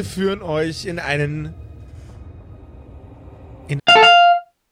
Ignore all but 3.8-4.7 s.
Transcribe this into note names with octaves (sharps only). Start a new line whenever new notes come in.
F5
A4
F5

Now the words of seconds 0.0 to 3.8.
führen euch in einen in